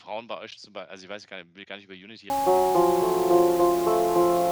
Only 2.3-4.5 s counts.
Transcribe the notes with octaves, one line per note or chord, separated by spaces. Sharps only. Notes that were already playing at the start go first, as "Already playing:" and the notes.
Already playing: C#4
F#3
F3
A3
F3
F3
A3
F3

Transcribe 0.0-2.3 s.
Frauen bei euch zum Beispiel, also ich weiß gar nicht, will gar nicht über Unity